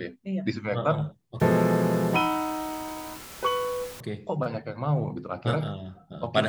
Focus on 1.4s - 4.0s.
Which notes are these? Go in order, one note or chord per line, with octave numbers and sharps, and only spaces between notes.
B2 E3 F3 G#3 A4
D#4 F#5 B5 E6 D#7 G7
B4 C#6 F#7